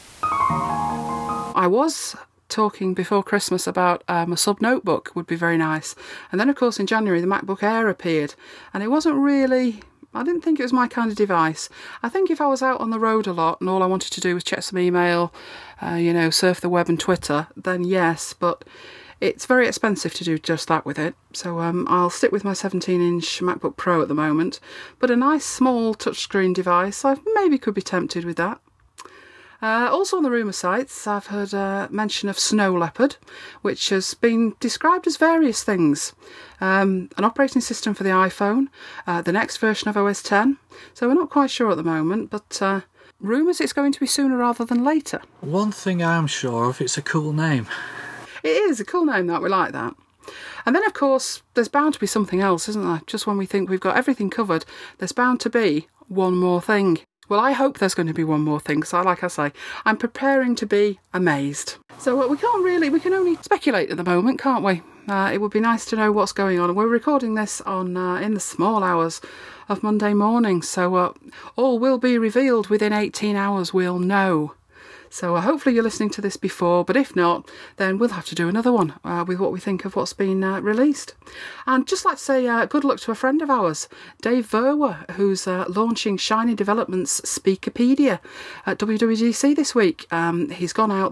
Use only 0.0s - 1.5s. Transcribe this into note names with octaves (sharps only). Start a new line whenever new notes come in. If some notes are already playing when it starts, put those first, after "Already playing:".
D#6
C#6
C6
D#2 A#5
G#5
A#3 G#5
C6
A#3 D#6